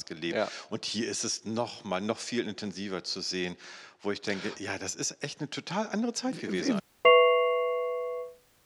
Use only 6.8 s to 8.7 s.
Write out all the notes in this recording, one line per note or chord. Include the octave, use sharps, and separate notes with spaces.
B4 E5 C#6 C7 F7